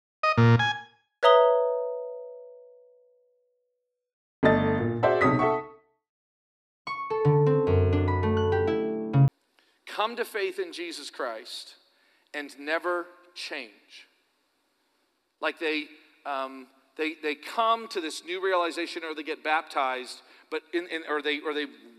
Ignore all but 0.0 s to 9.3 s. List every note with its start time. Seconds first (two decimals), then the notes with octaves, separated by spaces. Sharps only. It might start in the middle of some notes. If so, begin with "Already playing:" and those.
0.23 D#5
0.38 A#2
0.59 G#5
1.23 B4 C#5 E5 A#5 D#6 G7
4.43 G1 A3 D5 D#5 A6
4.79 A#2
5.03 F#4 G#4 C5 D5 E5 F#5
5.21 B1 C3 C#5 D#6 B6
5.39 A4 E5 F#5 C#6
6.87 C#6
7.10 A4
7.25 D3
7.46 C4
7.67 F#2
7.93 D4
8.08 B5
8.23 A3
8.37 F#6
8.52 G4
8.67 E4
9.13 C#3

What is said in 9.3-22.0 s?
come to faith in Jesus Christ and never change. Like they, um, they, they come to this new realization or they get baptized, but in, in, or, they, or they